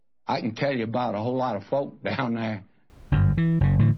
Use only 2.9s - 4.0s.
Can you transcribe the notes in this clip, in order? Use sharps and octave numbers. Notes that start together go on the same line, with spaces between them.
G1 F#2
E3
F#1 C#3
A2 D3 E3